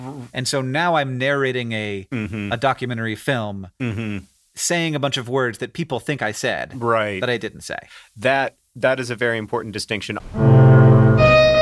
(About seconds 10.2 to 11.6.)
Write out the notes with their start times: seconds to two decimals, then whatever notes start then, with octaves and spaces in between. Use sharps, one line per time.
10.35 A2 C3
11.19 B1 D#5